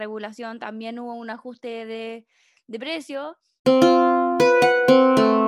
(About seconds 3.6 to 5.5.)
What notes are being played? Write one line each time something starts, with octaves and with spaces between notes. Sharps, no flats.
C4
F4
B4
F#5
C4
A3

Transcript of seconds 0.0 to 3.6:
regulación también hubo un ajuste de, de precio